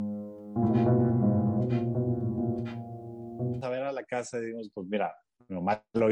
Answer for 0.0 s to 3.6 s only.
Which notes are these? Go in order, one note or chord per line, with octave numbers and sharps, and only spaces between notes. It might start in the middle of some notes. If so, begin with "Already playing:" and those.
Already playing: G#2
A#2
A2
B2
A#2
B2
A#2
B2
G#2
A2
A2
B2
A#2
B2
A#2
A2
A#2
B2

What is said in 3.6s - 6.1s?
a ver a la casa, dijimos, pues mira, mi mamá lo